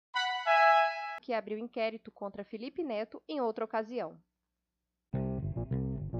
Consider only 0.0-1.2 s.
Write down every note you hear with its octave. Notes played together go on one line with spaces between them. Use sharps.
F#5 B5
E5 G#5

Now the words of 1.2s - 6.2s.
que abriu inquérito contra Felipe Neto em outra ocasião.